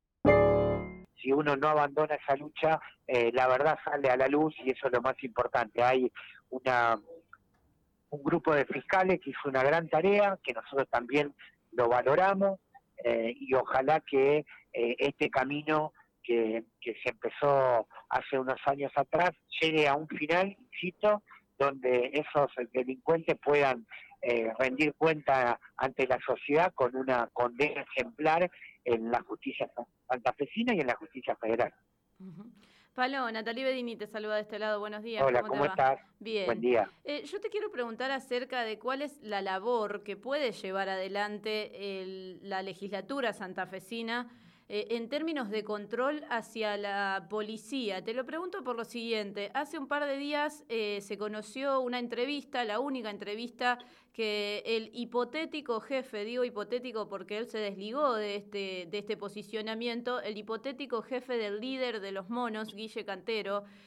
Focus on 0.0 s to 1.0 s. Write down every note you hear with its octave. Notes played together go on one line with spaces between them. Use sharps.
D1 G#4 D5 C7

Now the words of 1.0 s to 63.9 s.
si uno no abandona esa lucha, eh, la verdad sale a la luz y eso es lo más importante. Hay una un grupo de fiscales que hizo una gran tarea, que nosotros también lo valoramos, eh, y ojalá que este camino que, que se empezó hace unos años atrás llegue a un final, insisto, donde esos delincuentes puedan eh, rendir cuenta ante la sociedad con una condena ejemplar en la justicia santafesina y en la justicia federal. Palo, Natalie Bedini te saluda de este lado. Buenos días. Hola, ¿cómo, estás? Bien. Buen día. Eh, yo te quiero preguntar acerca de cuál es la labor que puede llevar adelante la legislatura santafesina eh, en términos de control hacia la policía. Te lo pregunto por lo siguiente. Hace un par de días eh, se conoció una entrevista, la única entrevista que el hipotético jefe, digo hipotético porque él se desligó de este, de este posicionamiento, el hipotético jefe del líder de los monos, Guille Cantero,